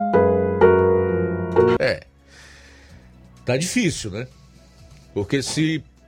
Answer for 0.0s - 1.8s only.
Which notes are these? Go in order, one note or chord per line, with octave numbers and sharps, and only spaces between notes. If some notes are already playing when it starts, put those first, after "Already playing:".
Already playing: G#3 F5
F#2 G#4 B4
F#2 F#4 A#4
F3
A#2 F#4 A#4